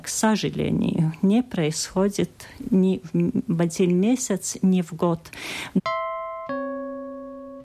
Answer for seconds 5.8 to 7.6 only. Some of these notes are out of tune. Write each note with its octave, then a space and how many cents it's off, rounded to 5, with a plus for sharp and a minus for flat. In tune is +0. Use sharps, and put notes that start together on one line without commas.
E5 -5 C6 +0
C4 +0 C#5 +0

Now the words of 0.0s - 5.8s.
к сожалению, не происходит ни в один месяц, ни в год. В